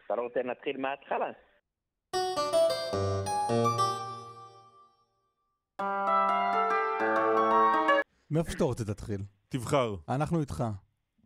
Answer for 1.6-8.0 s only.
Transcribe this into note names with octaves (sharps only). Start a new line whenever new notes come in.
F#4
D4
E4
C5
G2
G#5
A#2
D6
G4
G3
E5
F5
A4
G4
A2
A3
C#6
A#5
D#4
C#5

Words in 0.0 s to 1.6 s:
אתה לא רוצה נתחיל מההתחלה?